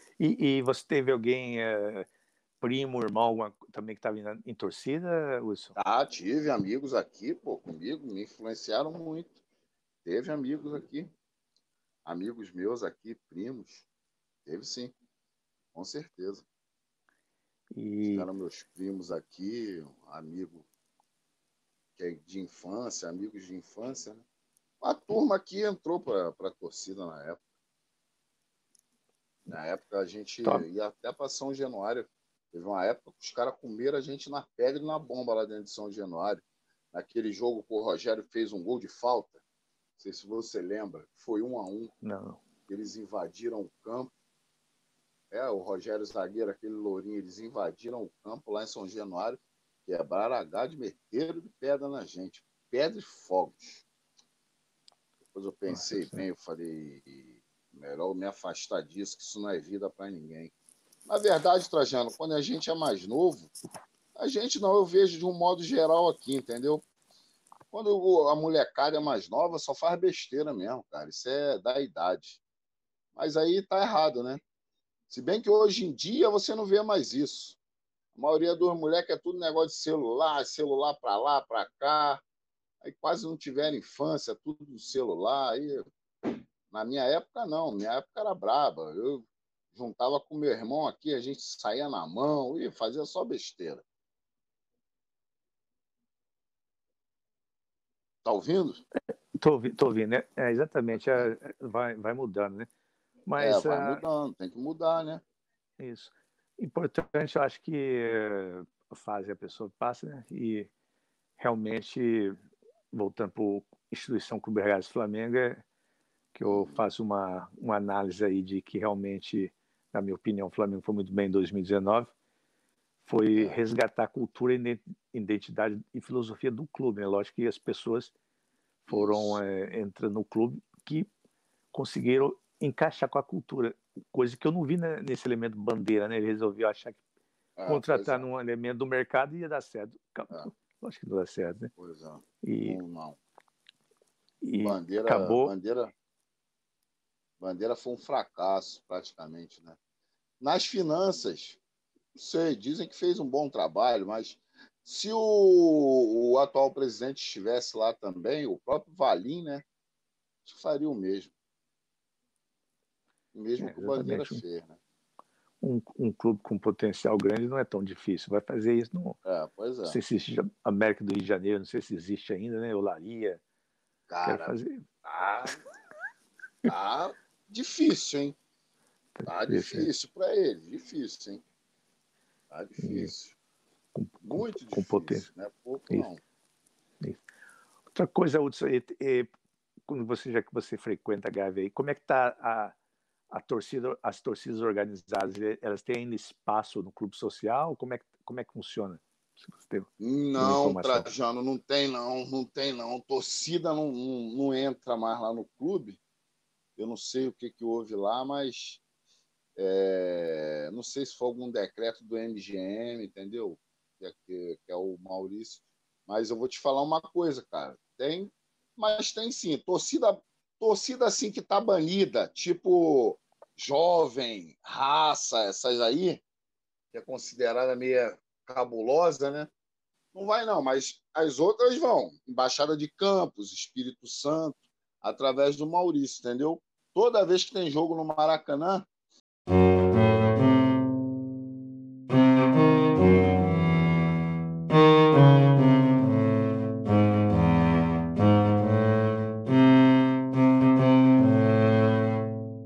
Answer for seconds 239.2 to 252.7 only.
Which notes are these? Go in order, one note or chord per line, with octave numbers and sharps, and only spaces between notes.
F#2
A2
C3
C3
D#3
F#2 F#3
E2 E3
D#3
C#3
C3
A2
G#2
E2
G#2
A2
C3
C3
C3
A2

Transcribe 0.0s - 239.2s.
E, e, você teve alguém, é, primo, irmão, alguma, também que estava em, em, torcida, Wilson? Ah, tive amigos aqui, pô, comigo, me influenciaram muito. Teve amigos aqui. Amigos meus aqui, primos. Teve sim. Com certeza. E... Meus primos aqui, um amigo que é de infância, amigos de infância. Né? A turma aqui entrou para a torcida na época. Na época a gente tá. ia até para São Januário. Teve uma época que os caras comeram a gente na pedra e na bomba lá dentro de São Januário. Naquele jogo que o Rogério fez um gol de falta. Não sei se você lembra. Foi um a um. Não. Eles invadiram o campo é, o Rogério Zagueiro, aquele lourinho, eles invadiram o campo lá em São Januário, quebraram a gade, meteram de pedra na gente. Pedra e fogos. Depois eu pensei Nossa, bem, eu falei, melhor me afastar disso, que isso não é vida para ninguém. Na verdade, Trajano, quando a gente é mais novo, a gente não, eu vejo de um modo geral aqui, entendeu? Quando a molecada é mais nova, só faz besteira mesmo, cara. Isso é da idade. Mas aí tá errado, né? Se bem que hoje em dia você não vê mais isso. A maioria dos moleques é tudo negócio de celular, celular para lá, para cá. Aí quase não tiveram infância, tudo no celular. Aí, na minha época, não. Minha época era braba. Eu juntava com meu irmão aqui, a gente saía na mão e fazia só besteira. Tá ouvindo? Tô, tô ouvindo, né? É, exatamente. É, vai, vai mudando, né? Mas, é, vai ah, mudando, tem que mudar, né? Isso. Importante, eu acho que a fase a pessoa passa, né? E realmente, voltando para a instituição Clube Reais Flamengo, é que eu faço uma, uma análise aí de que realmente, na minha opinião, o Flamengo foi muito bem em 2019, foi é. resgatar a cultura, identidade e filosofia do clube. É lógico que as pessoas foram é, entrando no clube que conseguiram encaixar com a cultura, coisa que eu não vi nesse elemento bandeira, né? Ele resolveu achar que ah, contratar é. num elemento do mercado ia dar certo. Ah. Acho que não dá certo, né? Pois é. E, não, não. E bandeira, acabou. Bandeira, bandeira foi um fracasso, praticamente, né? Nas finanças, sei, dizem que fez um bom trabalho, mas se o, o atual presidente estivesse lá também, o próprio Valim, né? Acho que faria o mesmo. Mesmo é, o Bandeira fez, né? Um, um, clube com potencial grande não é tão difícil. Vai fazer isso no. É, pois é. Não sei se existe América do Rio de Janeiro, não sei se existe ainda, né? Olaria. Cara, Quer fazer... tá, tá difícil, hein? Tá, tá difícil, difícil para ele, difícil, hein? Tá difícil. Com, Muito com, difícil, com potência. não é pouco Isso. não. Isso. Outra coisa, Hudson, é, é, quando você, já que você frequenta a Gávea aí, como é que está a, a torcida, as torcidas organizadas, elas têm ainda espaço no clube social? Como é, como é que funciona? não, Trajano, não tem não, não tem não. Torcida não, não, não, entra mais lá no clube. Eu não sei o que, que houve lá, mas é, não sei se foi algum decreto do MGM, entendeu? Que é, que, que é o Maurício. Mas eu vou te falar uma coisa, cara. Tem, mas tem sim. Torcida, torcida assim que tá banida, tipo jovem, raça, essas aí, que é considerada meio cabulosa, né? Não vai não, mas as outras vão. Embaixada de Campos, Espírito Santo, através do Maurício, entendeu? Toda vez que tem jogo no Maracanã,